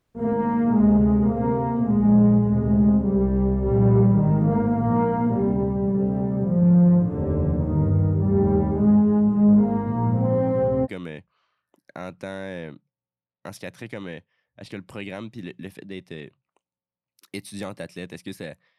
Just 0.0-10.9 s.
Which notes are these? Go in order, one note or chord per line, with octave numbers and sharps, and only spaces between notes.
G#1 G#2 A#3
D2 C3 G#3
D2 C3 A#3
A#1 A#2 G#3
D2 C3 G#3
C2 C3 G3
A#1 A#2 G3
G#1 G#2 D#3
A#3
A#1 G#2 A#3
D2 C3 G3
D2 C3 G3
G#1 G#2 F3
F1 D#2 D3
G1 G2 D#3
F1 D#2 G3
G#1 G#2 G#3
G#1 G#2 G#3
A#3
A#1 G#2
C4
D2 C3